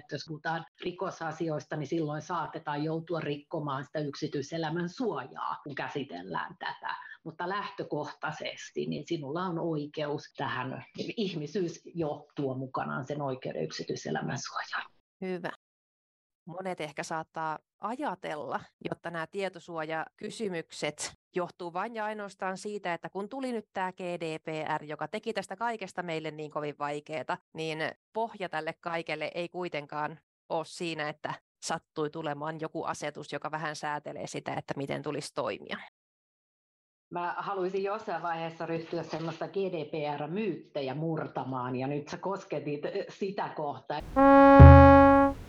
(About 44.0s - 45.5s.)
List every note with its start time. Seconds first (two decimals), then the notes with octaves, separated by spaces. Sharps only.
44.19 C#4
44.60 E2 C3